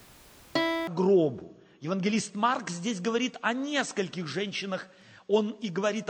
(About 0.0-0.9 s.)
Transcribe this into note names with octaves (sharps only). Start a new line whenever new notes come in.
E4